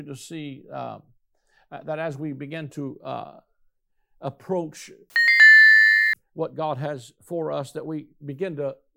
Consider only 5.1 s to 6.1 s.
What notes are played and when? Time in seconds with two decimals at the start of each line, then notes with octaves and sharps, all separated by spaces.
5.16 A#6
5.28 C7
5.40 A6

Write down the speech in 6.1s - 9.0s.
what God has for us, that we begin to